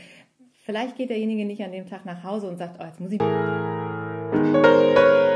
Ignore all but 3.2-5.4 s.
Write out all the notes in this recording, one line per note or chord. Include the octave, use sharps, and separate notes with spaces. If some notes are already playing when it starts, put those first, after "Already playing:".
Already playing: A2 E3 A3 G#4 A#4
D#3 G#3 B3
C#5
A#4 C5
B4 C#5